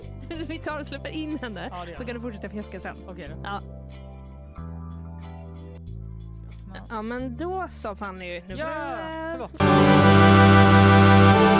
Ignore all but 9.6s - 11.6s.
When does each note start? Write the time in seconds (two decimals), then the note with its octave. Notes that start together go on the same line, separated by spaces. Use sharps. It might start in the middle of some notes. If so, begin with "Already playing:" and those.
Already playing: F#2 D3 G3
9.78 B4
10.00 G2 E3 G3
10.67 G2 E3 G3
11.34 E3 G3 A4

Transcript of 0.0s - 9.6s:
vi tar och släpper in henne Ja, så vi. kan du fortsätta fjäska sen. Okej då. Ja. Ja men då så Fanny, nu får du eh, förlåt.